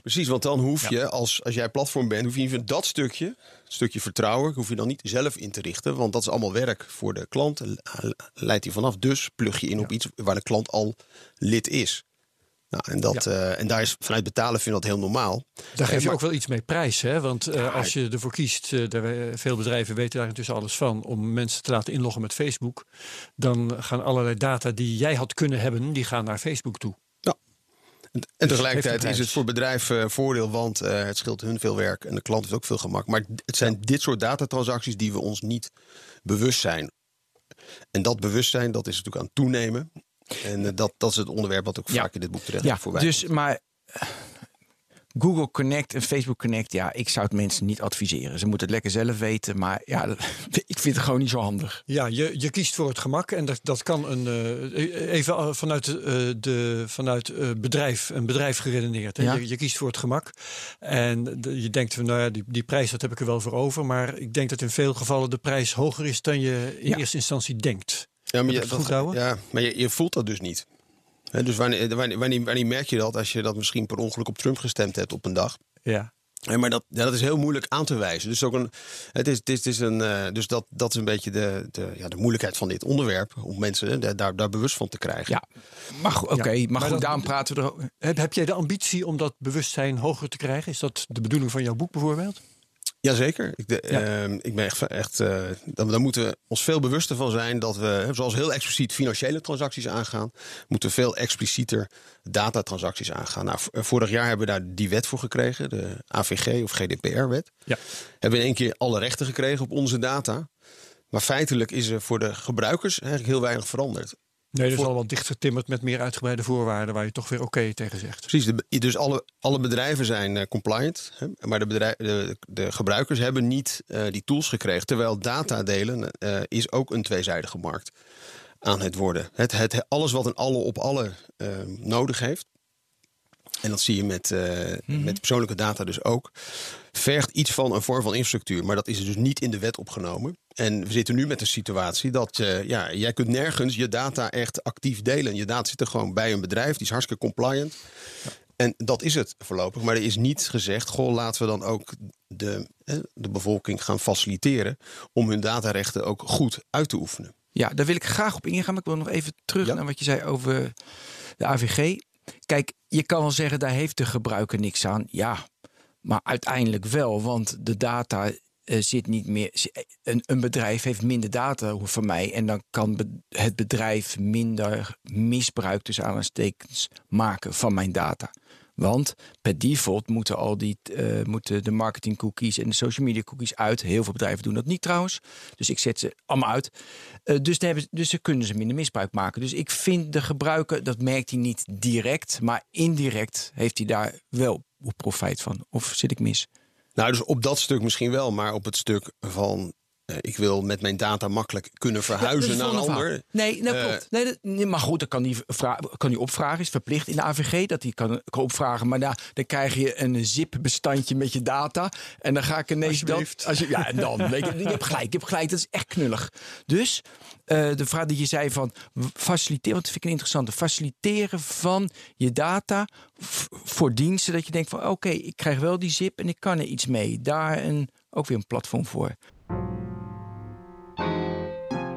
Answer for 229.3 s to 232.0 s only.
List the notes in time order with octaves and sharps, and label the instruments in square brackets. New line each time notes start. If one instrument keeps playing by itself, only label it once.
[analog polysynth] B1 G#2 [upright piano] F3 F#3
[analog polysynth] F2 D#4 F#4 [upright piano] E3 G#3 C4 [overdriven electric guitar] C5 A5
[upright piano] C3 F3 [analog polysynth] G#5